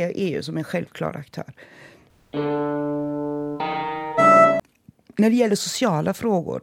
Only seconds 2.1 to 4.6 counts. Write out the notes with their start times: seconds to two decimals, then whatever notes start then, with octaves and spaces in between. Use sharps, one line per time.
2.34 D3 A4
3.60 A#4 G5 A#5
4.18 C#3 G3 D4 E5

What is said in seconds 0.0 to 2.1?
jag EU som en självklar aktör.